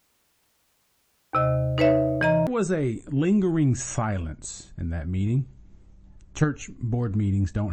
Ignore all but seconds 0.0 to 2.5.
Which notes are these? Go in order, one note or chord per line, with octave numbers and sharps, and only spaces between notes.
D#2 C3 D#5
D#4 B4 C#5 E5
E3 D#5 A#5